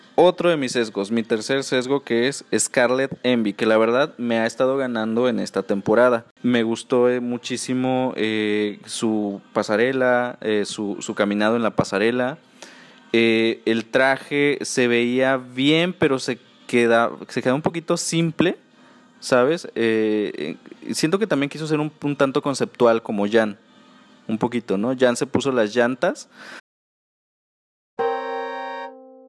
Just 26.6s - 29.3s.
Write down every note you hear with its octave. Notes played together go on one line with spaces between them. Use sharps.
C4 A#4 C#5 G5 A#5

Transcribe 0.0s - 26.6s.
otro de mis sesgos, mi tercer sesgo que es Scarlett Envy, que la verdad me ha estado ganando en esta temporada. Me gustó eh, muchísimo eh, su pasarela, eh, su, su, caminado en la pasarela. el traje se veía bien, pero se queda, se queda un poquito simple ¿sabes? Siento que también quiso ser un, tanto conceptual como Jan, un poquito, ¿no? Jan se puso las llantas